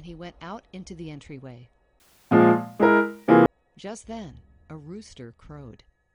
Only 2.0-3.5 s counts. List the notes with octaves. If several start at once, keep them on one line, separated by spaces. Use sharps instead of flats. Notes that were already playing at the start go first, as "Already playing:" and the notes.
A#2 F3 G#3
G#3 E4 A#4
C3 E3 A#3 F4 G#4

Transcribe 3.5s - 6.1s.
Just then, a rooster crowed.